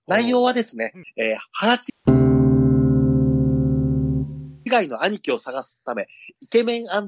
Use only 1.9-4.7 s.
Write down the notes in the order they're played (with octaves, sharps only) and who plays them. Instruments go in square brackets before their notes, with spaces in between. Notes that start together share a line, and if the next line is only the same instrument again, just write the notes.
[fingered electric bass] D2 C3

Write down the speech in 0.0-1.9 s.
内容はですねうん、えー腹